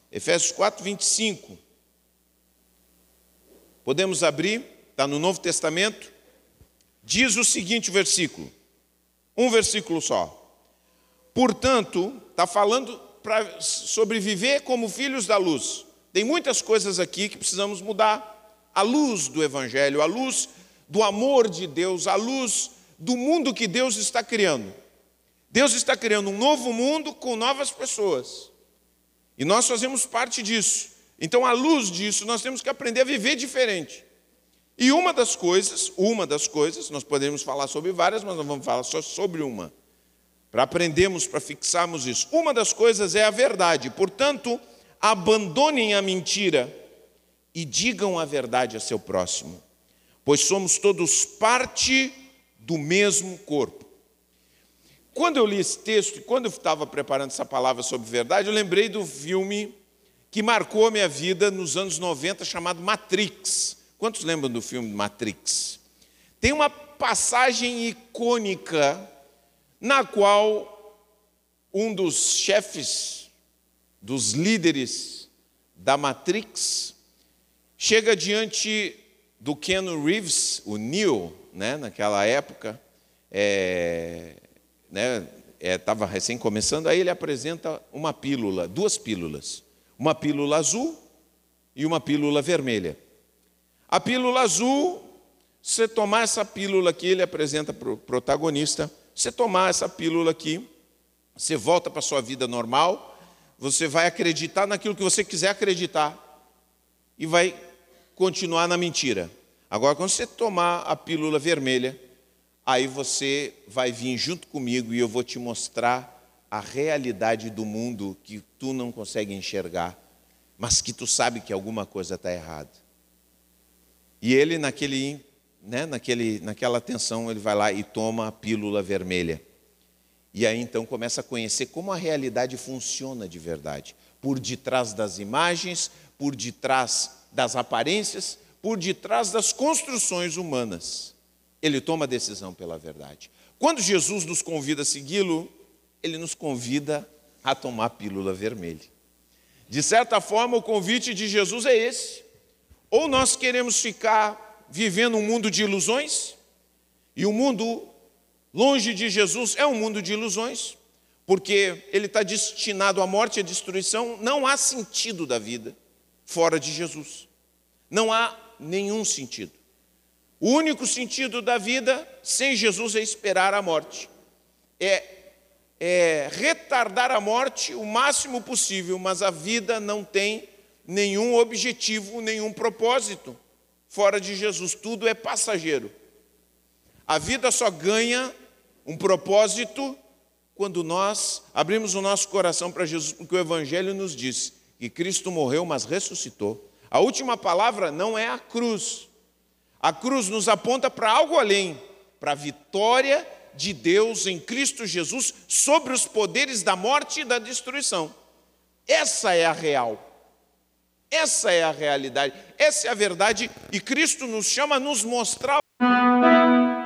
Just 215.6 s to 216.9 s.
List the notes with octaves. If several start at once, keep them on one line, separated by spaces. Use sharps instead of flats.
B3
B3 E4